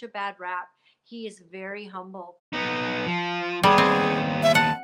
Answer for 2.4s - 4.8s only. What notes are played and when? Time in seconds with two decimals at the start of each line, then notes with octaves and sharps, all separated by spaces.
2.53 B3 D#4
3.06 F3
3.63 D#2 G3 B3 G#4
3.78 C4
4.43 E5
4.55 F#5 A5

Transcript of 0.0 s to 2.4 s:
a bad rap. He is very humble.